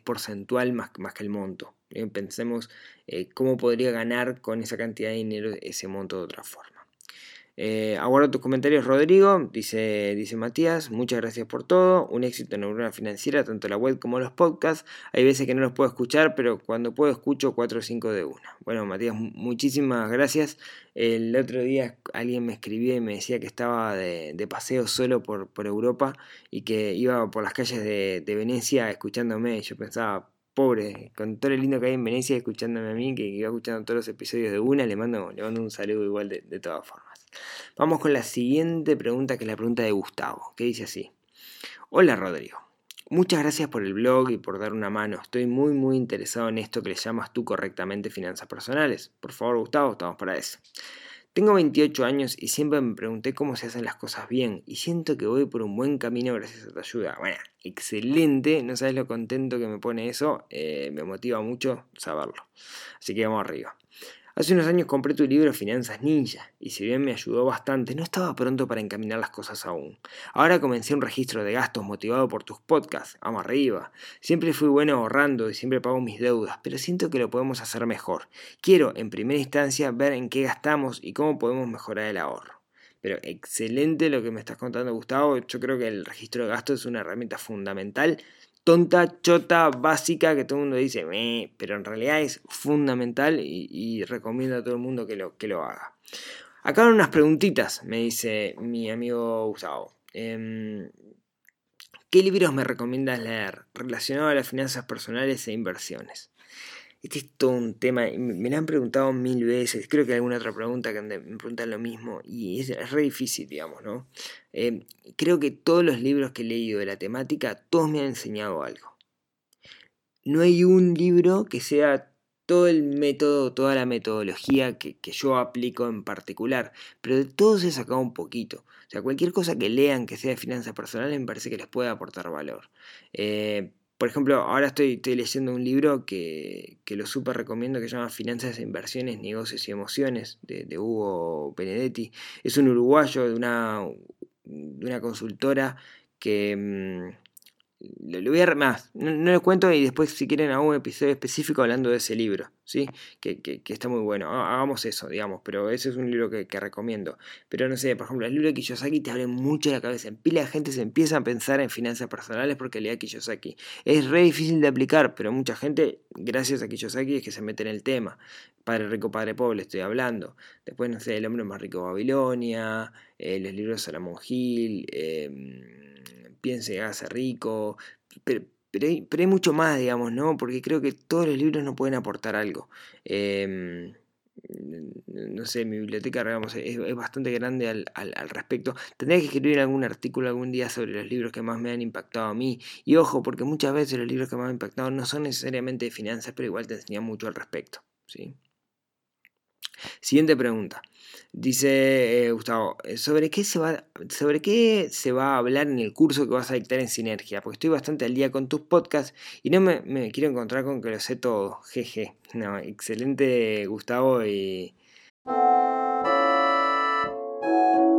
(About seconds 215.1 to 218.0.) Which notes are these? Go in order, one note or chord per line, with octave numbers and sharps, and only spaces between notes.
A3 B3 C4
C#4 F4 D5 B5 E6
F#3 E4 B4 G#5
C#4 A#4 B4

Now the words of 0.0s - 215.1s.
porcentual más, más que el monto. pensemos eh, cómo podría ganar con esa cantidad de dinero ese monto de otra forma. Eh, aguardo tus comentarios, Rodrigo. Dice, dice Matías, muchas gracias por todo. Un éxito en Neurona Financiera, tanto la web como los podcasts. Hay veces que no los puedo escuchar, pero cuando puedo escucho 4 o 5 de una. Bueno, Matías, muchísimas gracias. El otro día alguien me escribía y me decía que estaba de, paseo solo por, Europa y que iba por las calles de, Venecia escuchándome. Yo pensaba, pobre, con todo el lindo que hay en Venecia escuchándome a mí, que iba escuchando todos los episodios de una, le mando, le mando un saludo igual de todas formas. Vamos con la siguiente pregunta, que es la pregunta de Gustavo, que dice así. Hola Rodrigo, muchas gracias por el blog y por dar una mano. Estoy muy muy interesado en esto que le llamas tú correctamente finanzas personales. Por favor Gustavo, estamos para eso. Tengo 28 años y siempre me pregunté cómo se hacen las cosas bien y siento que voy por un buen camino gracias a tu ayuda. Bueno, excelente, no sabes lo contento que me pone eso, eh, me motiva mucho saberlo. Así que vamos arriba. Hace unos años compré tu libro Finanzas Ninja, y si bien me ayudó bastante, no estaba pronto para encaminar las cosas aún. Ahora comencé un registro de gastos motivado por tus podcasts, vamos arriba. Siempre fui bueno ahorrando y siempre pago mis deudas, pero siento que lo podemos hacer mejor. Quiero, en primera instancia, ver en qué gastamos y cómo podemos mejorar el ahorro. Pero excelente lo que me estás contando, Gustavo. Yo creo que el registro de gastos es una herramienta fundamental tonta, chota, básica, que todo el mundo dice, pero en realidad es fundamental y, recomiendo a todo el mundo que lo, que lo haga. Acá van unas preguntitas, me dice mi amigo Gustavo. Em, ¿Qué libros me recomiendas leer relacionados a las finanzas personales e inversiones? Este es todo un tema, me lo han preguntado mil veces, creo que hay alguna otra pregunta que me preguntan lo mismo, y es, re difícil, digamos, ¿no? Eh, creo que todos los libros que he leído de la temática, todos me han enseñado algo. No hay un libro que sea todo el método, toda la metodología que, yo aplico en particular, pero de todos he sacado un poquito. O sea, cualquier cosa que lean que sea de finanzas personales me parece que les puede aportar valor. Eh, por ejemplo, ahora estoy, leyendo un libro que, lo súper recomiendo que se llama Finanzas, Inversiones, Negocios y Emociones de, Hugo Benedetti. Es un uruguayo de una, de una consultora que... Mm, lo, voy a más, no, lo cuento y después si quieren hago un episodio específico hablando de ese libro, ¿sí? Que, está muy bueno, hagamos eso, digamos, pero ese es un libro que, recomiendo. Pero no sé, por ejemplo, el libro de Kiyosaki te abre mucho la cabeza, en pila de gente se empieza a pensar en finanzas personales porque lea Kiyosaki. Es re difícil de aplicar, pero mucha gente, gracias a Kiyosaki, es que se mete en el tema. Padre rico, padre pobre, estoy hablando. Después, no sé, El hombre más rico de Babilonia, eh, los libros de Salomón Gil, eh, piense, hace rico, pero, pero, hay, mucho más, digamos, ¿no? Porque creo que todos los libros nos pueden aportar algo. Em, no sé, mi biblioteca digamos, es, bastante grande al, respecto. Tendría que escribir algún artículo algún día sobre los libros que más me han impactado a mí. Y ojo, porque muchas veces los libros que más me han impactado no son necesariamente de finanzas, pero igual te enseñan mucho al respecto. ¿sí? Siguiente pregunta. Dice eh, Gustavo, eh, ¿sobre qué, se va, ¿sobre qué se va a hablar en el curso que vas a dictar en Sinergia? Porque estoy bastante al día con tus podcasts y no me, quiero encontrar con que lo sé todo. Jeje. No, excelente Gustavo y,